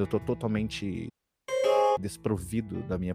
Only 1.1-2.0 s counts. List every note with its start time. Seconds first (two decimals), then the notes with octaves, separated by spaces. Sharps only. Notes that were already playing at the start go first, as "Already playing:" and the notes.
1.49 A#4 C5 C#5
1.64 C4 G#4 D#5 G#5 C#6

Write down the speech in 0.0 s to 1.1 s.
eu tô totalmente